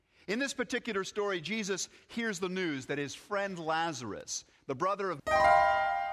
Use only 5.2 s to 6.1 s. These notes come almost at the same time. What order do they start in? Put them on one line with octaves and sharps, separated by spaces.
D#5 G5 C6 B5 F5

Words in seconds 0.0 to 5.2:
In this particular story, Jesus hears the news that his friend Lazarus, the brother of